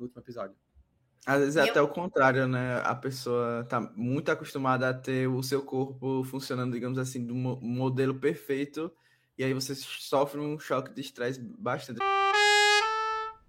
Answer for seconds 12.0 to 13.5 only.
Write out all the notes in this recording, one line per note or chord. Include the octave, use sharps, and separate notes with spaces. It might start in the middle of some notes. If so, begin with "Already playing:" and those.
Already playing: G4
G#4
A4